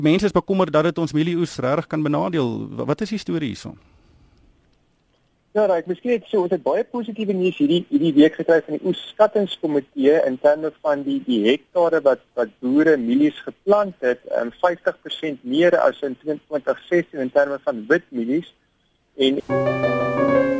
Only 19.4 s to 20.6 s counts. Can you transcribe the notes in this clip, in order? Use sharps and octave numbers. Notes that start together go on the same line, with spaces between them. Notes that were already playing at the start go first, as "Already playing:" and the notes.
C3 C#5
D5
B3 D5
D5
C#3 C#5
C#5
C5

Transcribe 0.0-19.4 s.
mense is bekommerd dat dit ons mielieoes regtig kan benadeel. Wat is die storie hierson? Ja, reg, miskien het so, dit baie positiewe nuus hierdie hierdie week gekry van die oesskattingskomitee in terme van die die hektare wat wat boere mielies geplant het, um, 50% meer as in 2016 in terme van wit mielies. En